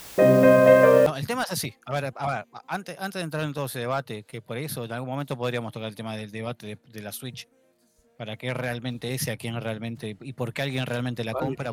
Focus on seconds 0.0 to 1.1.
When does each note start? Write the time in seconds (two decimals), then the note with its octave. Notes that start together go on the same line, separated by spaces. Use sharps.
0.18 C3 G3 C5 D#5
0.43 C5 D#5
0.66 C5 D#5
0.83 A#4 D5